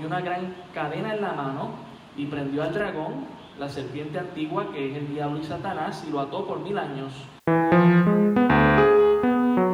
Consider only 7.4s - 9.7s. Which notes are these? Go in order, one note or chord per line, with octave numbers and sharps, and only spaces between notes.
E3
F3
G#3
B3
D2
G#4
B3
F#3